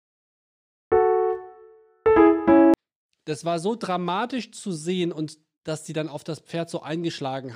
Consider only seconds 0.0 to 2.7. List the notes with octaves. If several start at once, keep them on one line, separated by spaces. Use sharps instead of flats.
F#4 A4
A4
E4 G#4
C#4 E4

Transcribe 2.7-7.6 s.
das war so dramatisch zu sehen und dass die dann auf das Pferd so eingeschlagen